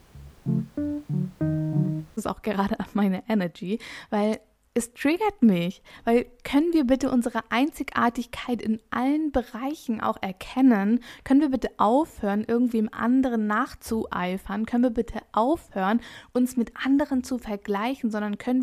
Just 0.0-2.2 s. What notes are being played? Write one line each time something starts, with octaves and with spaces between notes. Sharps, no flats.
C#2
C#3 F3 A3
F2 D4
D3 F#3
F2 D#3 D#4
D3 F#3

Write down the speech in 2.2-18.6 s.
es auch gerade an meiner Energy, weil es triggert mich, weil können wir bitte unsere Einzigartigkeit in allen Bereichen auch erkennen? Können wir bitte aufhören, irgendwie im anderen nachzueifern? Können wir bitte aufhören, uns mit anderen zu vergleichen, sondern können